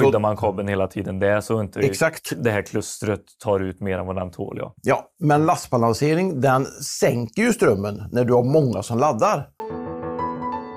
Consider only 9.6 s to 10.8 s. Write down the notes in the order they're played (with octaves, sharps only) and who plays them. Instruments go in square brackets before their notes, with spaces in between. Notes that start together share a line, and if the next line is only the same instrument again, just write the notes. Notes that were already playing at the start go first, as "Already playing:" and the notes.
Already playing: [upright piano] A3 A5
E2
E2
E2
E2 B5
E2
B5
A5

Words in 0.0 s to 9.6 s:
skyddar man kabeln hela tiden där så inte Exakt. det här klustret tar ut mer än vad den tål. Ja. Ja, men lastbalansering den sänker ju strömmen när du har många som laddar.